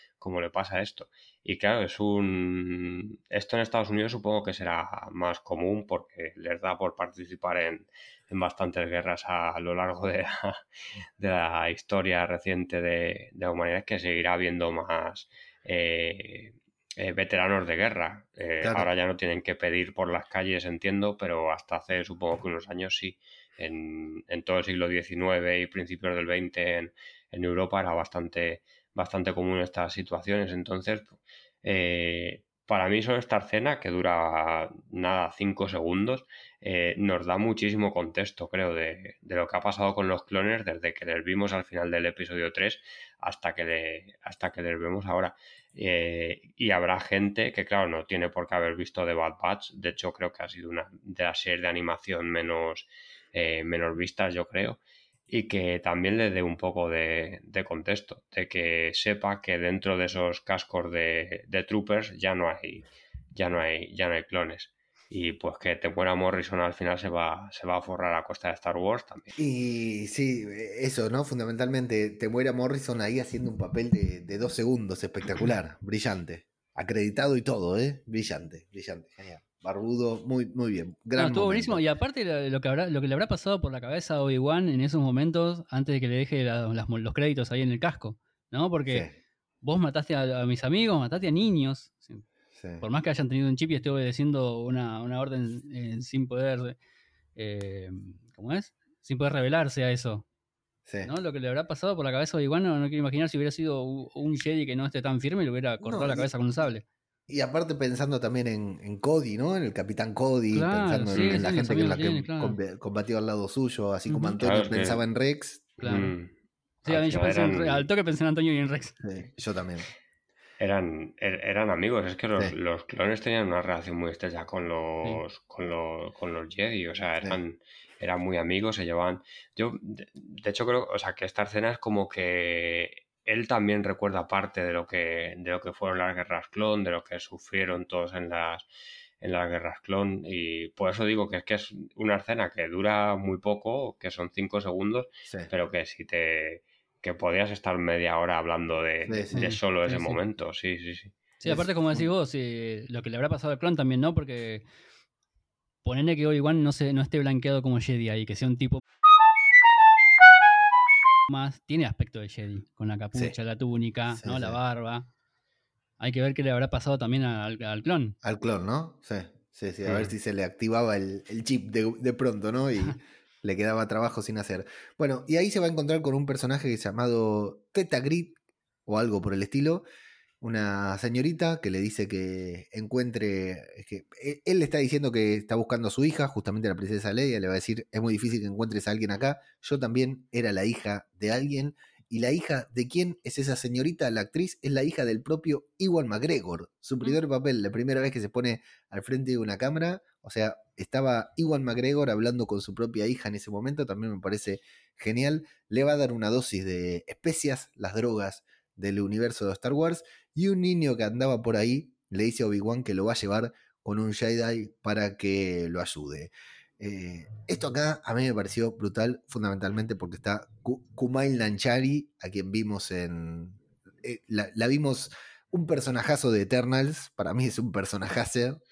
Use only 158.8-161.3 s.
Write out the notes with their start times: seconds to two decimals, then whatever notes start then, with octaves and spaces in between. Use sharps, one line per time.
159.03 D#6
159.19 A5
159.35 C#7
159.51 B6
159.63 A#5
159.77 A5
159.97 C7
160.19 F#5
160.41 G#5
160.71 B5
160.88 C#7
161.04 C6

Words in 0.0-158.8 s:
como le pasa esto. Y claro, es un... Esto en Estados Unidos supongo que será más común porque les da por participar en, en bastantes guerras a, lo largo de la, de la historia reciente de, de, la humanidad que seguirá habiendo más... Eh, eh, veteranos de guerra. Eh, ahora ya no tienen que pedir por las calles, entiendo, pero hasta hace supongo que unos años sí. En, todo el siglo XIX y principios del XX en, en Europa era bastante, bastante común estas situaciones. Entonces, eh, para mí solo esta escena, que dura nada, cinco segundos, eh, nos da muchísimo contexto, creo, de, lo que ha pasado con los clones desde que les vimos al final del episodio 3 hasta que, le, hasta que les vemos ahora. Eh, y habrá gente que, claro, no tiene por qué haber visto The Bad Batch. De hecho, creo que ha sido una de las series de animación menos, eh, menos vistas, yo creo y que también le dé un poco de, contexto, de que sepa que dentro de esos cascos de, troopers ya no hay, ya no hay, ya no hay clones. Y pues que Temuera Morrison al final se va, se va a forrar a costa de Star Wars también. Y sí, eso, ¿no? Fundamentalmente, Temuera Morrison ahí haciendo un papel de, de dos segundos, espectacular, brillante. Acreditado y todo, ¿eh? Brillante, brillante, genial barbudo, muy, muy bien. Gran estuvo buenísimo. Y aparte lo que, habrá, lo que le habrá pasado por la cabeza a Obi-Wan en esos momentos, antes de que le deje los créditos ahí en el casco, ¿no? Porque vos mataste a, mis amigos, mataste a niños. Por más que hayan tenido un chip y esté obedeciendo una, orden eh, sin poder, eh, ¿cómo es? Sin poder revelarse a eso. ¿no? Lo que le habrá pasado por la cabeza a Obi-Wan, no, quiero imaginar si hubiera sido un Jedi que no esté tan firme y le hubiera cortado la cabeza con un sable. Y aparte pensando también en, Cody, ¿no? En el capitán Cody, pensando en, la gente que, la que combatió al lado suyo, así como Antonio pensaba en Rex. Claro. Mm. Sí, a mí yo pensé en, al toque pensé en Antonio y en Rex. yo también. Eran, er, eran amigos, es que los, clones tenían una relación muy estrecha con los, con los, con los Jedi, o sea, eran, eran muy amigos, se llevaban. Yo, de, de hecho, creo, o sea, que esta escena es como que él también recuerda parte de lo que, de lo que fueron las guerras clon, de lo que sufrieron todos en las, en las guerras clon. Y por eso digo que es que es una escena que dura muy poco, que son cinco segundos, pero que si te que podías estar media hora hablando de, solo ese momento. Sí, sí, sí. Sí, aparte, como decís vos, lo que le habrá pasado al clon también, ¿no? Porque ponerle que igual no, se, no esté blanqueado como Jedi ahí, que sea un tipo